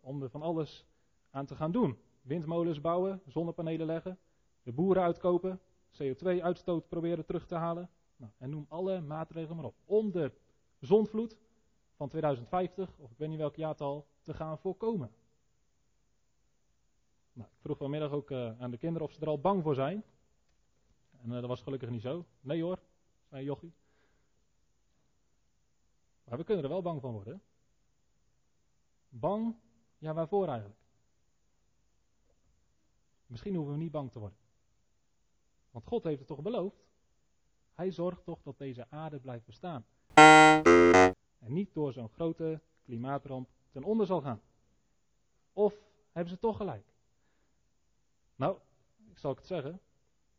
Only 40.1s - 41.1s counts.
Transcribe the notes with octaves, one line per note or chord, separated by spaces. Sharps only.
D#3
F2
F#2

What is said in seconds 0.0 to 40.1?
Om er van alles aan te gaan doen. Windmolens bouwen, zonnepanelen leggen, de boeren uitkopen, CO2-uitstoot proberen terug te halen. Nou, en noem alle maatregelen maar op. Om de zonvloed van 2050, of ik weet niet welk jaartal, te gaan voorkomen. Nou, ik vroeg vanmiddag ook uh, aan de kinderen of ze er al bang voor zijn. En uh, dat was gelukkig niet zo. Nee hoor, zei Jochie. Maar we kunnen er wel bang van worden. Bang? Ja, waarvoor eigenlijk? Misschien hoeven we niet bang te worden. Want God heeft het toch beloofd? Hij zorgt toch dat deze aarde blijft bestaan.